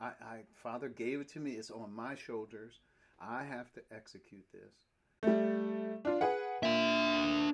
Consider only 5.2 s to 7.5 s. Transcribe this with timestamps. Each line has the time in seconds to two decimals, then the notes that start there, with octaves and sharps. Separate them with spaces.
5.23 G3 A3
6.05 D4 F4
6.21 G#4 B4 F#5
6.63 A#2 D4 E5